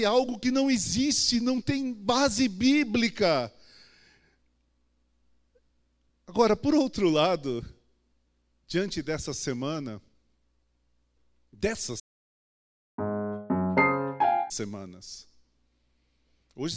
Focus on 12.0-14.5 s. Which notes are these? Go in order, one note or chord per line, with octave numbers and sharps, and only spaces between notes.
G#2
F#2
C#3 C5 A5 D#6 C7
F5 G5 G#5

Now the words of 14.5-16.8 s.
semanas, hoje